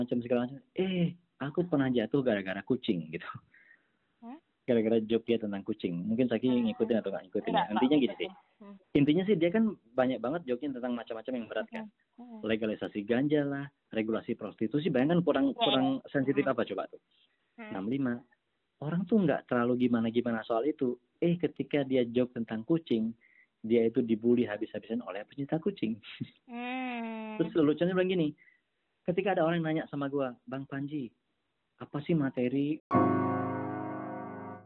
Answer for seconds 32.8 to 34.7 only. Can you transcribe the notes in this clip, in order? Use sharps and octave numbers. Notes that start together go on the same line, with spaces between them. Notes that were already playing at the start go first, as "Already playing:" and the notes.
G#2 C3 F#3 F4 F#4 C#6